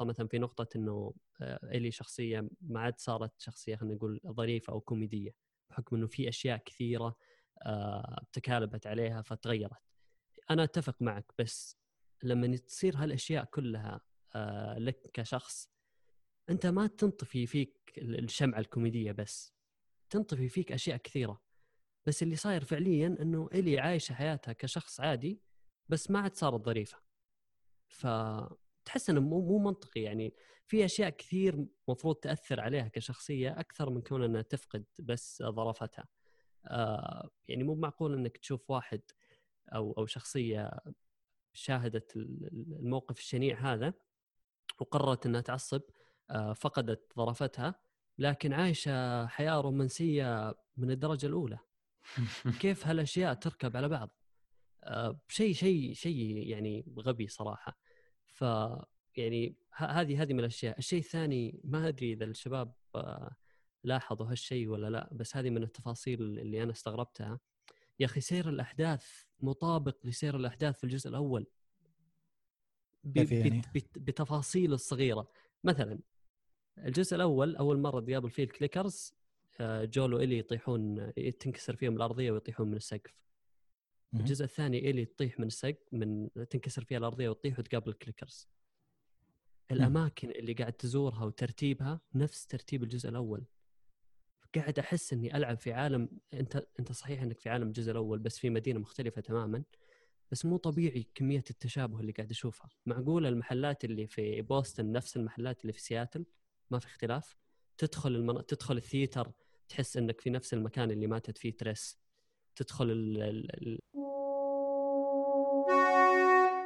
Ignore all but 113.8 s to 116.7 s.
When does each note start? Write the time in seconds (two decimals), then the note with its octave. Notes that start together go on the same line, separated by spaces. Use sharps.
113.96 C#4
115.68 F#4